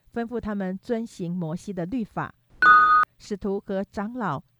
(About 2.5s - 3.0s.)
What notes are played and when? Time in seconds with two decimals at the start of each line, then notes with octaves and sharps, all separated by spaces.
2.62 D#6 F#6